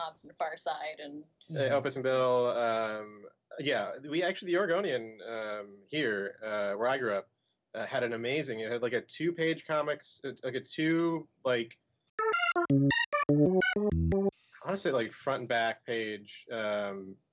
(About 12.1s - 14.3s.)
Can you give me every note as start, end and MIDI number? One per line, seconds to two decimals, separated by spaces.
12.19 12.32 69
12.33 12.51 77
12.56 12.65 65
12.70 12.90 49
12.91 13.04 82
13.13 13.23 74
13.29 13.45 50
13.46 13.60 54
13.61 13.73 78
13.76 13.89 56
13.92 14.12 40
14.12 14.29 55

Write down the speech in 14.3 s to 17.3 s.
honestly like front and back page um,